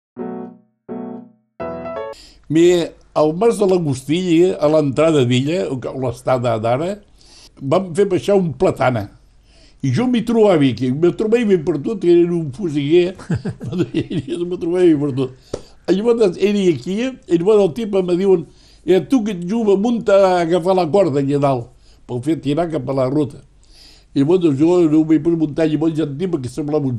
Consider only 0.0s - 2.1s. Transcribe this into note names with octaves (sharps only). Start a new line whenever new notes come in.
B2 F#3 A3
B2 F#3 A3
E2 B2 F#3 B4 E5
E5
A4 C#5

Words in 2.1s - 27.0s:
Me, al mas de l'Agustí, a l'entrada d'illa, o l'estada d'ara, vam fer baixar un platana. I jo m'hi trobava aquí, me trobava per tot, era un fusiguer, me trobava per tot. Llavors era aquí, i llavors el tipus me diuen, eh, tu que et juga, munta a agafar la corda allà dalt, per fer tirar cap a la ruta. I llavors jo no ho vaig muntar, llavors hi ha un tipus que semblava un